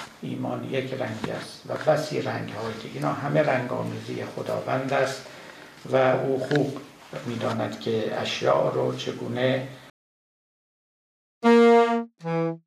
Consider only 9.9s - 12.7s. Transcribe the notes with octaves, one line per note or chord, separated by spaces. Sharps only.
A#3
E3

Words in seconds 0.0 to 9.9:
ایمان یک رنگ است و بسی رنگ های دیگه. اینا همه رنگ آمیزی خداوند است و او خوب می‌داند که اشیاء رو چگونه